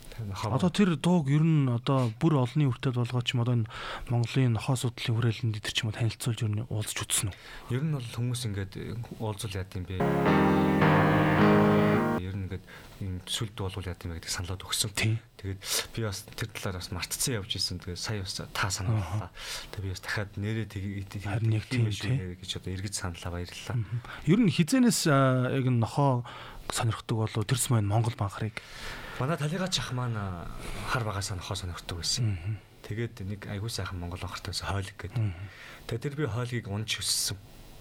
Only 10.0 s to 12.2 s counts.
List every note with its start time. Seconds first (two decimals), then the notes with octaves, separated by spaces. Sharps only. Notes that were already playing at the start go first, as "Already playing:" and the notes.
Already playing: C#2 C#3 F3 G#3 C#4
10.25 F2 D#3 G3
10.81 G#1 G2 D#3
11.37 A#1 G#2 D#3 G#3
11.93 D#3 A#3 F4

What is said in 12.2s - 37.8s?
Ер нь ингээд юм сүлд болвол яд юм бэ гэдэг саналууд өгсөн. Тэгээд би бас тэр талаар бас мартцсан явж исэн. Тэгээд сая бас та санаалаа. Тэгээд би бас дахиад нэрээ тэгээд тийм гэж одоо эргэж саналаа баярлалаа. Ер нь хизэнээс яг нохоо сонирхдаг болоо тэрс маань Монгол банхрыг Манай талигач ах маань хар багасаа нохоо сонирхдаг байсан. Тэгээд нэг айгуу сайхан монгол байсан хойлог гэдэг. Тэгээд тэр би хойлгийг унж өссөн.